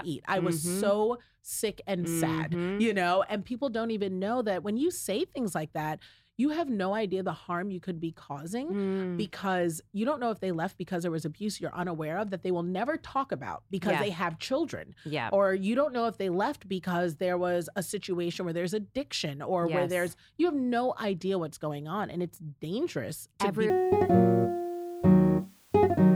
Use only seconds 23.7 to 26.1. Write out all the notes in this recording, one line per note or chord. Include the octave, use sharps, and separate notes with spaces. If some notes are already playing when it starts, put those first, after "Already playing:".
Already playing: F#4
G#4
F#4
A#2 F#3 F4
D#2 D#3 F#3
G#4
F#4
F4
D#3 F#3 D#4